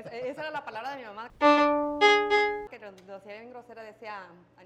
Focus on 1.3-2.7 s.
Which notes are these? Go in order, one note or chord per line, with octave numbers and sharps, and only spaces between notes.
D4
G#4
G#4